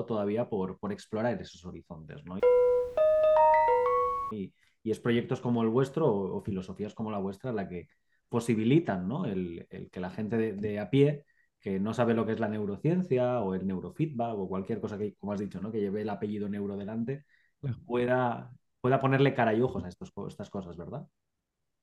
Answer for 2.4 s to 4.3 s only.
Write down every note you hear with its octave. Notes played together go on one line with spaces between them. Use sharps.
B4
D#5
D#5
A#5
B6
B4
C#6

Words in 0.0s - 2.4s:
todavía por, por explorar esos horizontes, ¿no?